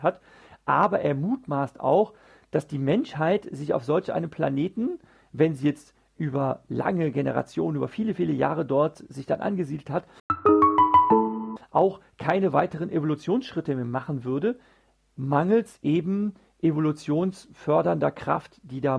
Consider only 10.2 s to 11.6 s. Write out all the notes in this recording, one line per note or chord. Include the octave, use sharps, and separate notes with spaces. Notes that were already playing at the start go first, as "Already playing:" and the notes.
E6
D#4 G#4 D#6
C#6
B5
B5
A3 E4 A4 A5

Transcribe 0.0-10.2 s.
hat. Aber er mutmaßt auch, dass die Menschheit sich auf solch einem Planeten, wenn sie jetzt über lange Generationen, über viele, viele Jahre dort sich dann angesiedelt hat,